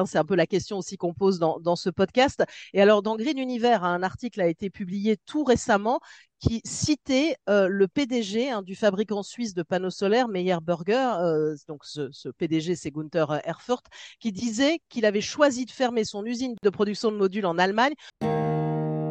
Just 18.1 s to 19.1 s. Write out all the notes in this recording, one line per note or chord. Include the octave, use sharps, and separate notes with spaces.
D#2 D#3 A#3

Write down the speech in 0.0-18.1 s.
Hein. c'est un peu la question aussi qu'on pose dans, dans, ce podcast. Et alors, dans Green Univers, un article a été publié tout récemment qui citait euh, le PDG hein, du fabricant suisse de panneaux solaires, Meyer Burger, euh, donc ce, ce PDG c'est Gunther Erfurt, qui disait qu'il avait choisi de fermer son usine de production de modules en Allemagne